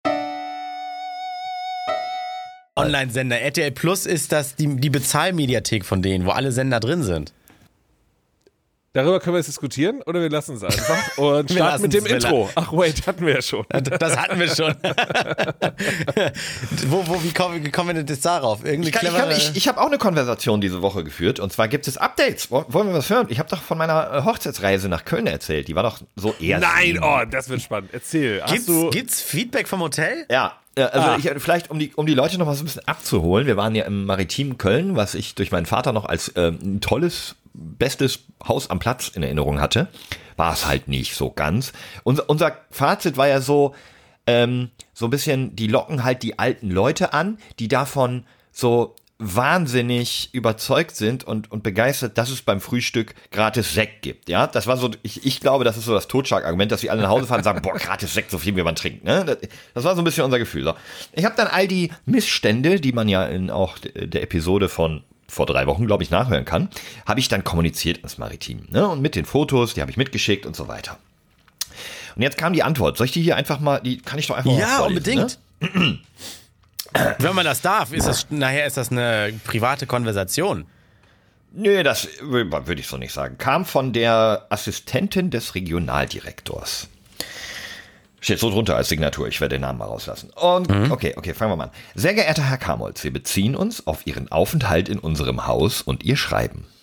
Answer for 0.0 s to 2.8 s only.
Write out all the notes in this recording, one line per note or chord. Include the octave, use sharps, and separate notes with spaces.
D4 D#5 E5 F#5
D#5 E5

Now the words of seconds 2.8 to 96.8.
Online-Sender. RTL Plus ist das die, die Bezahlmediathek von denen, wo alle Sender drin sind. Darüber können wir jetzt diskutieren oder wir lassen es einfach und starten mit dem Intro. Ach wait, hatten wir ja schon. Das hatten wir schon. wo, wo, wie kommen, kommen wir denn jetzt darauf? Irgendwie Ich, kann- ich, kann- ich, ich habe auch eine Konversation diese Woche geführt und zwar gibt es Updates. Wo- Wollen wir was hören? Ich habe doch von meiner äh, Hochzeitsreise nach Köln erzählt. Die war doch so eher. Nein, oh, das wird spannend. Erzähl. Gibt's, du gibt's Feedback vom Hotel? Ja, also Ah. ich, vielleicht um die, um die Leute noch mal so ein bisschen abzuholen. Wir waren ja im maritimen Köln, was ich durch meinen Vater noch als ähm, ein tolles, bestes Haus am Platz in Erinnerung hatte. War es halt nicht so ganz. Unser, unser Fazit war ja so, ähm, so ein bisschen, die locken halt die alten Leute an, die davon so wahnsinnig überzeugt sind und, und begeistert, dass es beim Frühstück gratis Sekt gibt. Ja, das war so, ich, ich glaube, das ist so das Totschlagargument, dass sie alle nach Hause fahren und sagen, boah, gratis Sekt, so viel wie man trinkt. Ne? Das, das war so ein bisschen unser Gefühl. So. Ich habe dann all die Missstände, die man ja in auch de- der Episode von vor drei Wochen, glaube ich, nachhören kann, habe ich dann kommuniziert ins Maritim. Ne? Und mit den Fotos, die habe ich mitgeschickt und so weiter. Und jetzt kam die Antwort. Soll ich die hier einfach mal, die kann ich doch einfach mal Ja, vorlesen, unbedingt. Ne? Wenn man das darf, ist das, nachher ist das eine private Konversation. Nö, das wür- würde ich so nicht sagen. Kam von der Assistentin des Regionaldirektors. Steht so drunter als Signatur, ich werde den Namen mal rauslassen. Und okay, okay, fangen wir mal an. Sehr geehrter Herr Kamolz, wir beziehen uns auf Ihren Aufenthalt in unserem Haus und Ihr Schreiben.